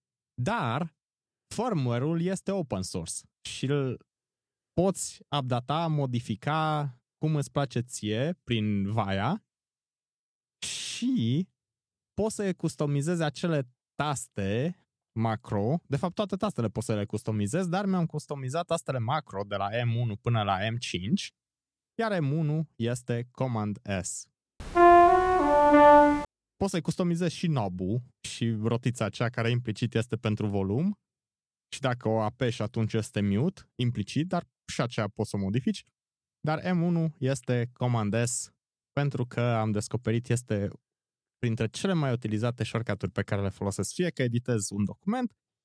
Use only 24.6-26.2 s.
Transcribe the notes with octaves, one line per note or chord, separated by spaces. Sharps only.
F4
F#4
D4
D4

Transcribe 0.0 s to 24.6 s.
dar firmware-ul este open source și îl poți updata, modifica cum îți place ție prin VAIA și poți să customizezi acele taste macro. De fapt, toate tastele poți să le customizezi, dar mi-am customizat tastele macro de la M1 până la M5, iar M1 este Command S.